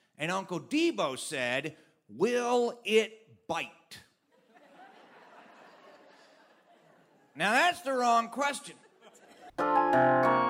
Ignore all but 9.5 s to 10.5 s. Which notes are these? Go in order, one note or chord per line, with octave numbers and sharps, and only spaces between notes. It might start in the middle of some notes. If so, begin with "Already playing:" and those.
F3 D4 F4 A4
G#5
C3
A#3 C#6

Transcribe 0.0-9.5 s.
And Uncle Debo said, Will it bite? now that's the wrong question.